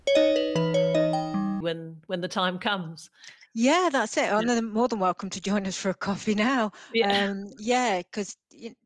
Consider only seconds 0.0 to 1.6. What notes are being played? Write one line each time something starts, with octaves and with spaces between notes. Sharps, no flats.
C#5
D#4 D#5
B4
E3 B4
C#5
D#4 D#5
G5
G3